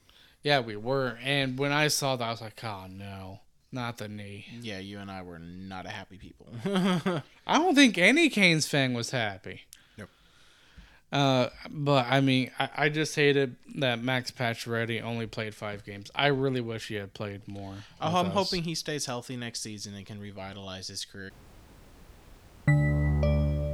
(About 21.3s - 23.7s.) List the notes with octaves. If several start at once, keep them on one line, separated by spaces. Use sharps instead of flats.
D2 D3 B6
D5